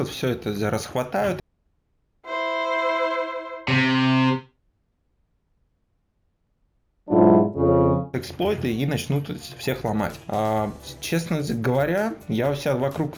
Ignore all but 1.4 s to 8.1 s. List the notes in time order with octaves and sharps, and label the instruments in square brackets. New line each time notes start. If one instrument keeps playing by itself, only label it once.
[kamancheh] E4 C5
[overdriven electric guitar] C3
[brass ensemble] B1 G#2 F#3 D4 E4 F4
F2 C#3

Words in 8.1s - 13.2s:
эксплойты и начнут всех ломать. А, честно говоря, я у себя вокруг